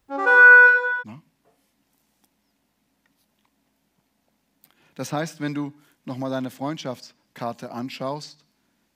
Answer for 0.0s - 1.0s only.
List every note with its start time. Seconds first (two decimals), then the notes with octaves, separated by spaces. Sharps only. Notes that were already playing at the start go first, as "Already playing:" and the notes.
0.09 C#4
0.18 G4
0.26 B4